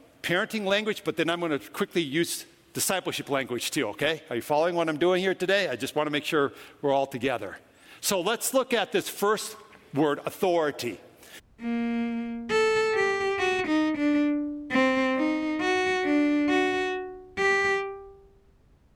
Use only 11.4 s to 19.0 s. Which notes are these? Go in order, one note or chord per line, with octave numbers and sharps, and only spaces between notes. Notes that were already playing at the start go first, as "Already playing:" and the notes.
A#3
A4
G4
F#4
D#4
D4
C4
D#4
F#4
D4
F#4
G4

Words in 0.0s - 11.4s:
parenting language, but then I'm going to quickly use discipleship language too, okay? Are you following what I'm doing here today? I just want to make sure we're all together. So let's look at this first word, authority.